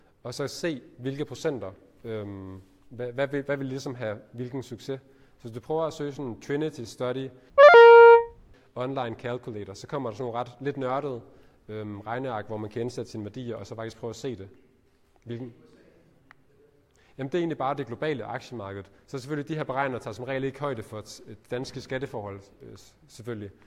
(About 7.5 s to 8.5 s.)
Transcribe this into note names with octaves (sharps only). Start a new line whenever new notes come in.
C#5
D5
F5
A#4